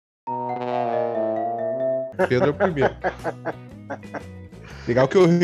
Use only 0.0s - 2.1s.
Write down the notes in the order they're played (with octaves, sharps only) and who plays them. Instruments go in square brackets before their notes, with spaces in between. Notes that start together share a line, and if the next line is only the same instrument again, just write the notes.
[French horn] B2 [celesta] A#5
[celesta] F#5
[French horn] B2
[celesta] F5
[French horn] A#2
[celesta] D#5
[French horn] A2 [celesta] E5
[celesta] F5
[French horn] A#2
[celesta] E5
[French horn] C3
[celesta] E5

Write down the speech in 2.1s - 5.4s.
Pedro é o primeiro. Legal que eu,